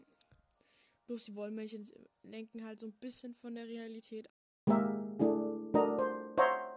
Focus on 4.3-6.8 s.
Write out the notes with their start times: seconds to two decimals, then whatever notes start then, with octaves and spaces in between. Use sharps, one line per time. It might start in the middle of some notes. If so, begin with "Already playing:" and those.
4.67 G#3 A#3 G4 G#4 A#4 E5
5.19 A3 D4 E4 G#4
5.74 A3 D4 F#4 A#4 D#5 A#5
5.99 C5
6.38 C5 C#5 D#5 E5 F#5 A#5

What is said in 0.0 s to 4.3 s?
Bloß die Wollmännchen lenken halt so ein bisschen von der Realität